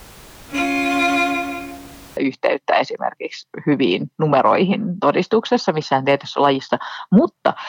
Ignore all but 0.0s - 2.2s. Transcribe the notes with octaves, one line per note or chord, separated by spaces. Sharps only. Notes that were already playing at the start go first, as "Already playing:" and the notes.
C#4 F4